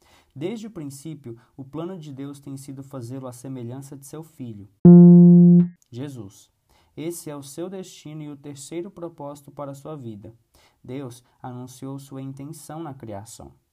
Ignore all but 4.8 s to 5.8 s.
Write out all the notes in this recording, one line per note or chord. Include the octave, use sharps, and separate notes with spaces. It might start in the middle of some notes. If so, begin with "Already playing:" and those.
F3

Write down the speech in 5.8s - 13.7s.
Jesus. Esse é o seu destino e o terceiro propósito para a sua vida. Deus anunciou sua intenção na criação.